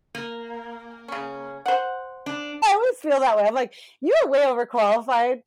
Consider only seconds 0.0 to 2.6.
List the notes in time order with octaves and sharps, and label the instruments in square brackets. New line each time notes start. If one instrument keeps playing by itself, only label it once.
[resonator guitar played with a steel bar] A#3
[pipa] C#3 C#4
C5 F#5
[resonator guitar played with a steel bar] D4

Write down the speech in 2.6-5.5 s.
I always feel that way. I'm like, you're way overqualified